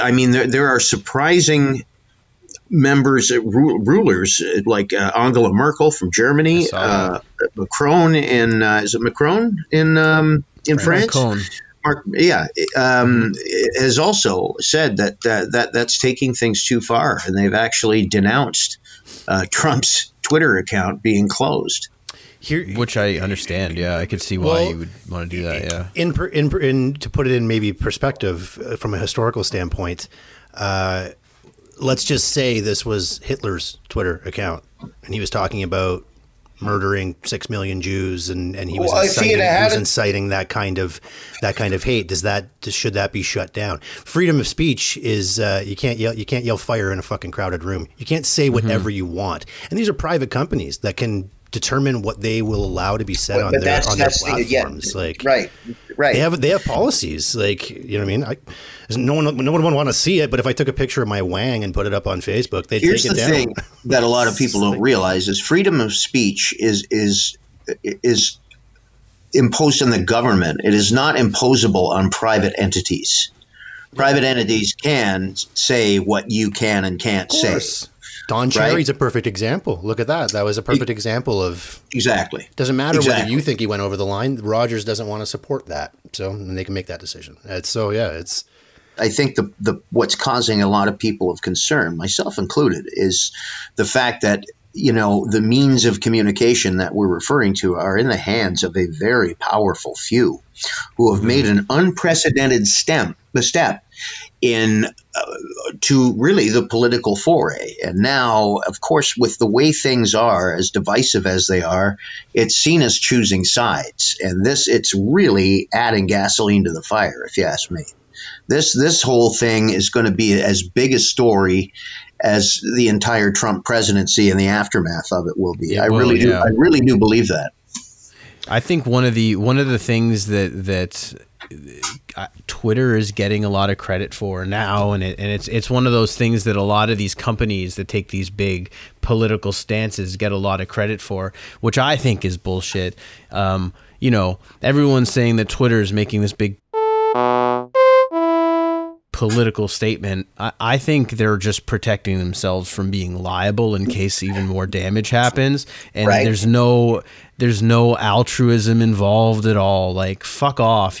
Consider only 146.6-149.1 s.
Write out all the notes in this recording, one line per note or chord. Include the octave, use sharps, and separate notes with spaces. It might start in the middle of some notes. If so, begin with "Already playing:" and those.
A4
B2
C5
E4